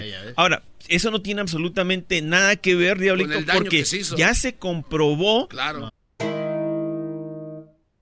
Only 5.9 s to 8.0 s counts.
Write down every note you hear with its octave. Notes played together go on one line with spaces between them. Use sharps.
D#3 G#3 E4